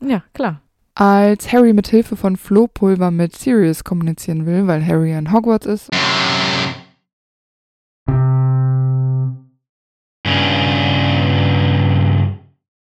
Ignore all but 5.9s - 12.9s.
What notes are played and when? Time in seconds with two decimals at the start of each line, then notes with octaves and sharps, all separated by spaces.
5.92 F#2 C3
8.08 C3
10.26 G2 C#3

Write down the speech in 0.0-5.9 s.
Ja, klar. Als Harry mit Hilfe von Flohpulver mit Sirius kommunizieren will, weil Harry in Hogwarts ist